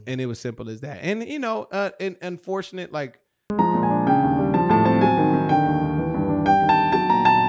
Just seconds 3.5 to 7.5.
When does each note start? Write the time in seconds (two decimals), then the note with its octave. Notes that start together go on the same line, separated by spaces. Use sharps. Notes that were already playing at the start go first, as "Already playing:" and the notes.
Already playing: G#3
3.59 F3 A#5
3.74 A#2
3.83 G#5
3.90 D4
4.07 C#3 G5
4.23 D#2
4.38 G3
4.54 F3 A5
4.69 A2 A5
4.85 C4 A5
5.01 F#3 G#5
5.17 D#3
5.34 D#3
5.49 D3 G5
5.66 D#2
5.82 D#2
5.98 E3
6.14 G2
6.29 D4
6.45 G3 G5
6.62 D#3
6.69 A5
6.77 D#4
6.92 F#3 A5
7.09 A#2 A#5
7.25 A#2 A5